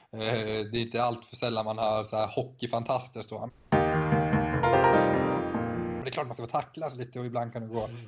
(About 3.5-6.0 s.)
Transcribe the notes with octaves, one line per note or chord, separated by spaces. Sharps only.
D#2 D#4 G4
D#3
D#2
D#2
F1
F4 A#4
F2 G4 C5
F4 A#4
G3 D#4 G4
F2
F3
A#2
F3